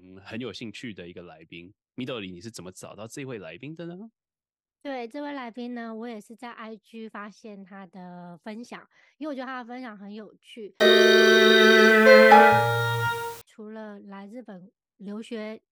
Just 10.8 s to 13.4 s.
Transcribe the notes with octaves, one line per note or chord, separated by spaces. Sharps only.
A3 F#4 G4 A#4 D#5
C5
A#4 D5 G#5
A#2